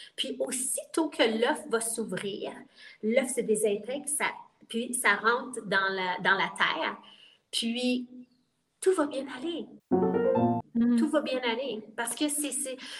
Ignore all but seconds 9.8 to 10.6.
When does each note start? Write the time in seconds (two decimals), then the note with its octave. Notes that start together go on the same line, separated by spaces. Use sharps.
9.91 C3 F#3
10.02 A4
10.14 A#4
10.25 C5
10.35 A#2 F3 A5